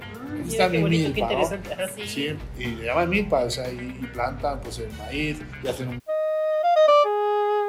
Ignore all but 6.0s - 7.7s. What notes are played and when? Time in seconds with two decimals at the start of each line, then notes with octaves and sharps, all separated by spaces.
6.08 D#5
6.63 F5
6.76 D#5
6.88 D5
7.05 G#4